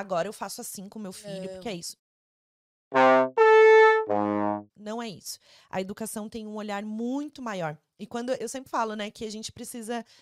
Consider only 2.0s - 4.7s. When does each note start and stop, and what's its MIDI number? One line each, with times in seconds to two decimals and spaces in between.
2.93 3.22 48
3.38 4.00 69
4.08 4.56 44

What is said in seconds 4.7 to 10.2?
Não é isso. A educação tem um olhar muito maior. E quando eu sempre falo, né, que a gente precisa